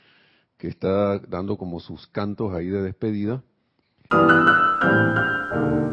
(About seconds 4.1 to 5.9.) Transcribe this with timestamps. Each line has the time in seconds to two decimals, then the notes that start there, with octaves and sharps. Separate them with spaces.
4.11 G2 E3 G3 B3 D4 D#6 F6
4.29 E6 F#6
4.47 E6 F#6
4.81 A#1 A2 E3 G3 C4 F6 G6
5.16 F6 G6
5.51 E1 D#2 D3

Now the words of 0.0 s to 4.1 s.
que está dando como sus cantos ahí de despedida,